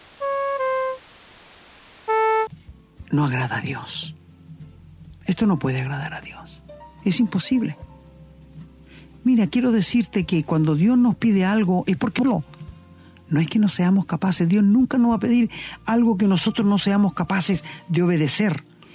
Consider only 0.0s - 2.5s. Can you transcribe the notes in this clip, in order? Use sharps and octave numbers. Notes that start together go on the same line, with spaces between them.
C#5
C5
A4